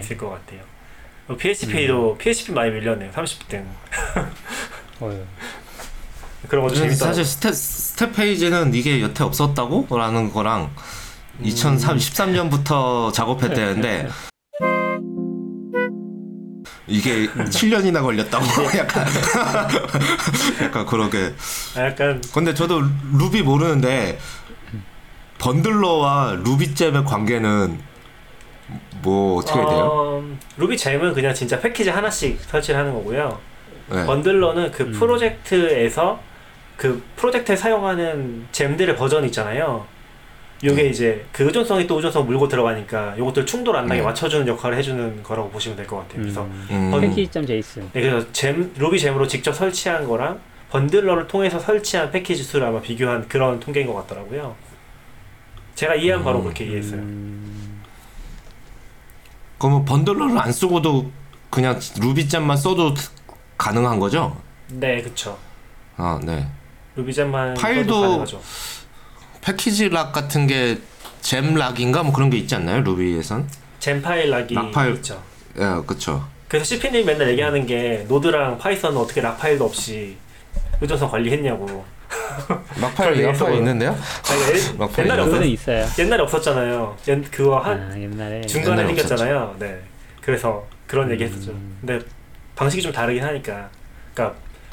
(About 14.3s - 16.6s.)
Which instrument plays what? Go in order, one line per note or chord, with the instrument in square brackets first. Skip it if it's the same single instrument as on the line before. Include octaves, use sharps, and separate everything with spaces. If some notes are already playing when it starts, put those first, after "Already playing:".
[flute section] D5
[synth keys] F3 G#3 C4 F4 [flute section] C5 D#5
[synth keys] F3 G#3 C4 F4
[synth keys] F3 G#3 C4 F4 [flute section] B4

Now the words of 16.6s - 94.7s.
이게 7년이나 걸렸다고 약간 약간 그러게 아, 약간 근데 저도 루비 모르는데 번들러와 루비잼의 관계는 뭐 어떻게 돼요? 어, 루비 잼은 그냥 진짜 패키지 하나씩 설치를 하는 거고요. 네. 번들러는 그 음. 프로젝트에서 그 프로젝트에 사용하는 잼들의 버전 있잖아요. 요게 네. 이제 그 의존성이 또 의존성 물고 들어가니까 요것들 충돌 안 나게 네. 맞춰주는 역할을 해주는 거라고 보시면 될 것 같아요. 그래서 음, 음, package.json. 네, 그래서 gem RubyGems로 직접 설치한 거랑 Bundler를 통해서 설치한 패키지 수를 아마 비교한 그런 통계인 것 같더라고요. 제가 이해한 바로 음. 그렇게 이해했어요. 음, 그러면 Bundler를 안 쓰고도 그냥 RubyGems만 써도 가능한 거죠? 네, 그쵸. 아, 네. RubyGems만 파일도- 가능하죠. package lock 같은 게 gem lock인가 뭐 그런 게 있지 않나요? Ruby에선? Gemfile lock이 lock 파일. 있죠. 예, 그쵸. 그래서 CP님 맨날 얘기하는 게 Node랑 Python은 어떻게 lock 파일도 없이 의존성 관리했냐고. lock 파일, 그걸 lock 파일 위해서- 있는데요? 아니, 옛- lock 파일 옛날에 없었 있어요. 옛날에 없었잖아요. 옛, 그거 한 아, 옛날에. 중간에 옛날에 생겼잖아요. 네. 그래서 그런 얘기 음. 했었죠. 근데 방식이 좀 다르긴 하니까. 그러니까